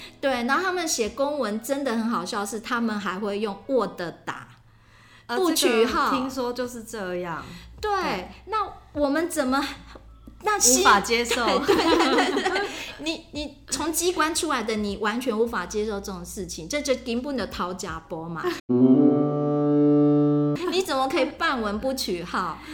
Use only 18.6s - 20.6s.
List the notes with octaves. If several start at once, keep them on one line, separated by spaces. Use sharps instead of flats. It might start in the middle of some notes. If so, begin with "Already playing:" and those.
B2
C3
D3